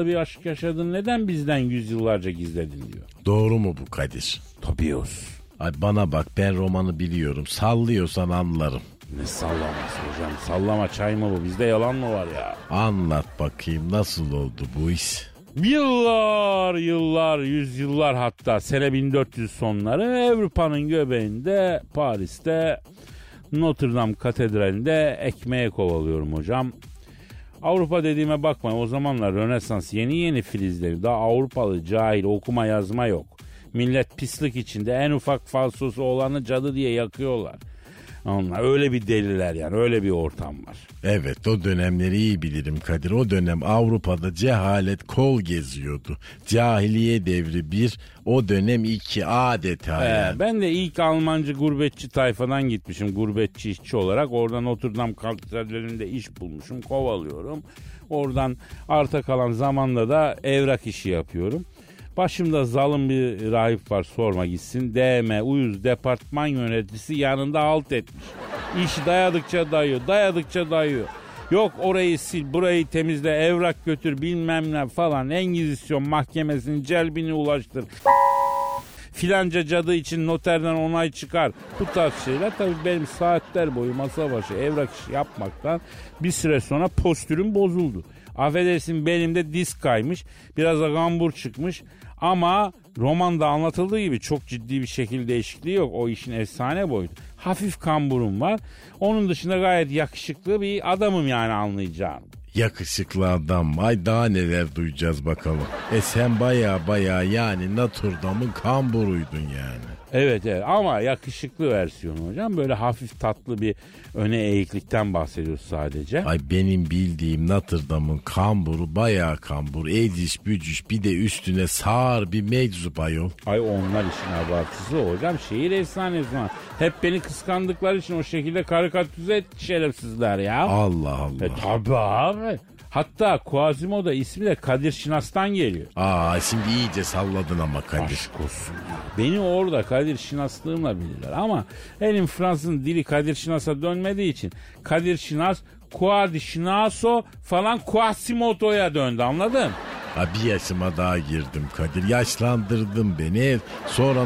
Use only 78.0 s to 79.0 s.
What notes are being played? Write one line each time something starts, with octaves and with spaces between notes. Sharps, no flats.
C#5 G#5 A#5 B5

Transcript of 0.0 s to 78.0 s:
bir aşk yaşadın neden bizden yüzyıllarca gizledin diyor. Doğru mu bu Kadir? Tabii olsun. Ay bana bak ben romanı biliyorum. Sallıyorsan anlarım. Ne sallaması hocam sallama çay mı bu bizde yalan mı var ya? Anlat bakayım nasıl oldu bu iş? Yıllar yıllar yüzyıllar hatta sene 1400 sonları Avrupa'nın göbeğinde Paris'te Notre Dame Katedrali'nde ekmeğe kovalıyorum hocam. Avrupa dediğime bakmayın o zamanlar Rönesans yeni yeni filizleri daha Avrupalı cahil okuma yazma yok. Millet pislik içinde en ufak falsosu olanı cadı diye yakıyorlar. Onlar öyle bir deliler yani öyle bir ortam var. Evet o dönemleri iyi bilirim Kadir. O dönem Avrupa'da cehalet kol geziyordu. Cahiliye devri bir, o dönem iki adeta Ee, yani. ben de ilk Almancı gurbetçi tayfadan gitmişim gurbetçi işçi olarak. Oradan Notre Dame katedralinde iş bulmuşum kovalıyorum. Oradan arta kalan zamanda da evrak işi yapıyorum. Başımda zalim bir rahip var sorma gitsin. DM uyuz departman yöneticisi yanında alt etmiş. İş dayadıkça dayıyor dayadıkça dayıyor. Yok orayı sil burayı temizle evrak götür bilmem ne falan Engizisyon mahkemesinin celbini ulaştır.